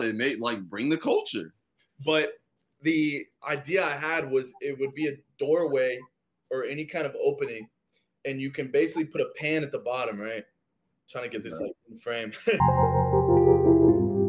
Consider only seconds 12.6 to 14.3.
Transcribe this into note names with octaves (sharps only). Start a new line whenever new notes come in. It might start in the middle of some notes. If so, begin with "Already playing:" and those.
Already playing: E2 C3 F3 G5 G#5 A#5 C6
C5
A#4
G4
F4
G4
G#4
E4
G#2 G3 C4 F4
G4